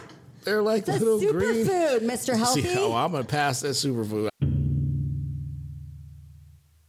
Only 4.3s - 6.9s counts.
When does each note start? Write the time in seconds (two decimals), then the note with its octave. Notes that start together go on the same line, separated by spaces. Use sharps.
4.42 D#2 G#2 C#3